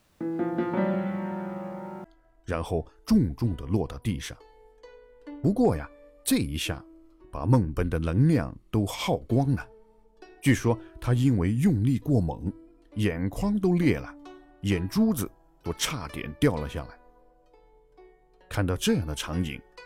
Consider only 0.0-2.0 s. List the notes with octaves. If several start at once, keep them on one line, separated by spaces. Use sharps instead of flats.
E3
F3
F3
F#3
G3